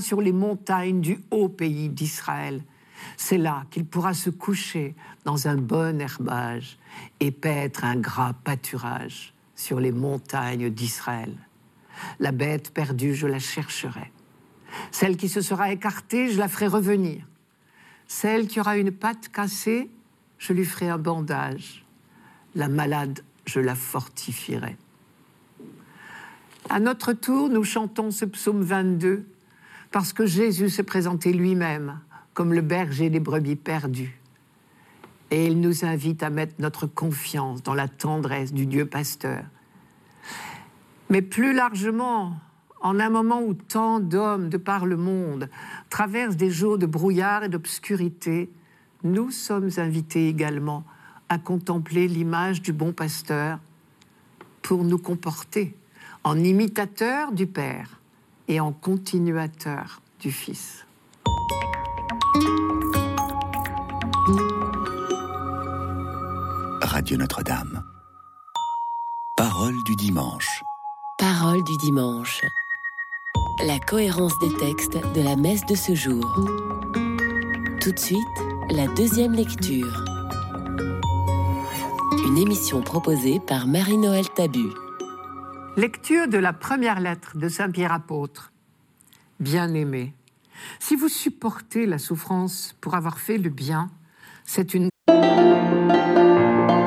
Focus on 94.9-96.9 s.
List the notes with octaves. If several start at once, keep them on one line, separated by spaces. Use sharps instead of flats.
F3 E4
G4
A#3
F4
F3
F3
F4
F3 G4
D4 F4
A#2
F3
F4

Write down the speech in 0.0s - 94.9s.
sur les montagnes du haut pays d'Israël. C'est là qu'il pourra se coucher dans un bon herbage et paître un gras pâturage sur les montagnes d'Israël. La bête perdue, je la chercherai. Celle qui se sera écartée, je la ferai revenir. Celle qui aura une patte cassée, je lui ferai un bandage. La malade, je la fortifierai. À notre tour, nous chantons ce psaume 22 parce que Jésus s'est présenté lui-même comme le berger des brebis perdues. Et il nous invite à mettre notre confiance dans la tendresse du Dieu pasteur. Mais plus largement, en un moment où tant d'hommes de par le monde traversent des jours de brouillard et d'obscurité, nous sommes invités également à contempler l'image du bon pasteur pour nous comporter en imitateur du Père et en continuateur du Fils. Dieu Notre-Dame. Parole du dimanche. Parole du dimanche. La cohérence des textes de la messe de ce jour. Tout de suite, la deuxième lecture. Une émission proposée par Marie-Noël Tabu. Lecture de la première lettre de Saint Pierre apôtre. Bien-aimé, si vous supportez la souffrance pour avoir fait le bien, c'est une